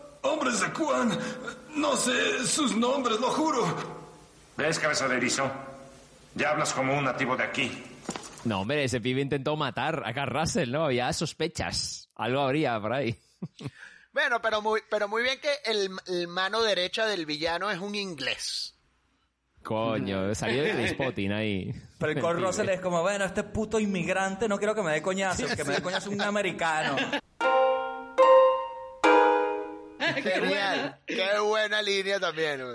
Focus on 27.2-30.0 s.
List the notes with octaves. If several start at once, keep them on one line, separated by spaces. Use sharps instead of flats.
C4 A#4
C5 A#5
D#4 G#4 A#4 B4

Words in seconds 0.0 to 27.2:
hombres de Quan. No sé sus nombres, lo juro. ¿Ves, cabeza de erizo? Ya hablas como un nativo de aquí. No, hombre, ese pibe intentó matar a Carrasel, ¿no? Había sospechas. Algo habría por ahí. Bueno, pero muy, pero muy bien que el, el mano derecha del villano es un inglés. Coño, salió del spotting ahí. Pero el Cole. Russell es como, bueno, este puto inmigrante no quiero que me dé coñazo, que me dé coñazo un americano.